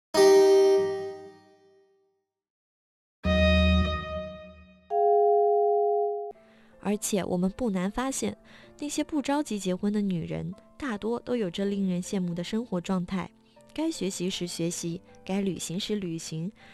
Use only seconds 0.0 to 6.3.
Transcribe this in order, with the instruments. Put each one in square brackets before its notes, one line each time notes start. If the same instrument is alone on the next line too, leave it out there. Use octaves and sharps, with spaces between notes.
[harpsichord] D#4 G4
[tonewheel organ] D#2 F#3 [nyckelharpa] D#5
[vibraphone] G#4 F5 G5